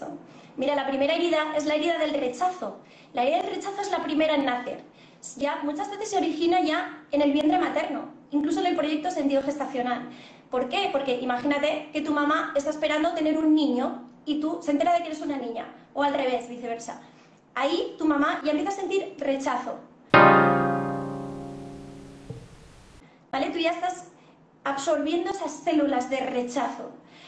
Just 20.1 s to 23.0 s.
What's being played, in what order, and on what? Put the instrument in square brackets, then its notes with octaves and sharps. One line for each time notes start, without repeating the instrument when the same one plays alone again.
[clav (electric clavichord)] C#3 F3 G3 D#4 F4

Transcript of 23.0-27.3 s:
¿vale? Tú ya estás absorbiendo esas células de rechazo.